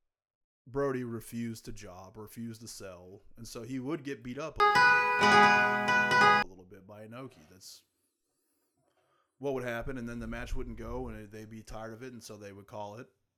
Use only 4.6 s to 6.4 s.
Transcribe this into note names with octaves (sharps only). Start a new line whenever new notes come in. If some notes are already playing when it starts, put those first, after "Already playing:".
Already playing: G#4
B4
B2 G#3 B3 B4
G#4
B4
B4
B4
G#4